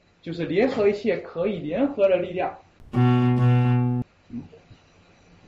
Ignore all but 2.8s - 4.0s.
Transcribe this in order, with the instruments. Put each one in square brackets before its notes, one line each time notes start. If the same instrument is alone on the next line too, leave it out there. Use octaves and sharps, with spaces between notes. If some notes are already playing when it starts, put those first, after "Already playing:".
[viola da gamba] B2
B2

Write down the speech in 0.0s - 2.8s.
就是联合一切可以联合的力量，